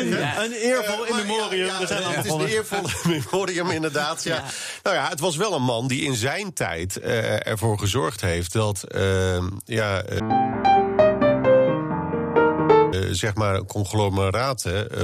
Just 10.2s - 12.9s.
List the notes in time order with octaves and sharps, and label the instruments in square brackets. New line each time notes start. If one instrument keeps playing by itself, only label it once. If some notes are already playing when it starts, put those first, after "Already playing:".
Already playing: [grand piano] A2
[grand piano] C3 [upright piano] G5
[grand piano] C2
[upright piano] G5
[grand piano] G3
[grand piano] C2 [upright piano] D#5
[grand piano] C3 [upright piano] D5
[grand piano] C2 [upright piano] C5
[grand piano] D#3
F2
A#3
[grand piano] D#4 [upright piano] A#4
[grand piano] D#3
[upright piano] A4